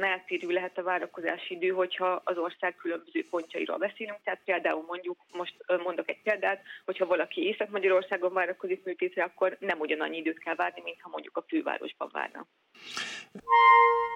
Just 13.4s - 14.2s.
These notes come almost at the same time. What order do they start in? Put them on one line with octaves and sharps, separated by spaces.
A#4 C6 A#5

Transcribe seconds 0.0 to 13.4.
eltérő lehet a várakozási idő, hogyha az ország különböző pontjairól beszélünk. Tehát például mondjuk, most mondok egy példát, hogyha valaki Észak-Magyarországon várakozik műtétre, akkor nem ugyanannyi időt kell várni, mint ha mondjuk a fővárosban várna.